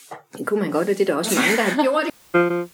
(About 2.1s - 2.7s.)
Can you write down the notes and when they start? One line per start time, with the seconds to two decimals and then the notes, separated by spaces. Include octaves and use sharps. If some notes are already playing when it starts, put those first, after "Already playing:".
2.34 F3
2.50 F3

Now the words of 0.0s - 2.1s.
Det kunne man godt, og det er der også mange, der har gjort